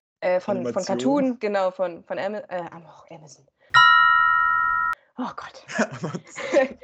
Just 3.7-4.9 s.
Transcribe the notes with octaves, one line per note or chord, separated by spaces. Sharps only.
B5 E6 F6 A#6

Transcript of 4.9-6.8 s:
Oh Gott.